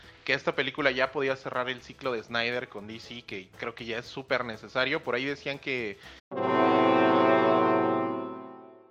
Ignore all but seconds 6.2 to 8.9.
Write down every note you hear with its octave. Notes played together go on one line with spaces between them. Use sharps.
A2 C3 F#3 B3 C4 F#4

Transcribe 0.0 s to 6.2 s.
que esta película ya podía cerrar el ciclo de Snyder con DC, que creo que ya es súper necesario. Por ahí decían que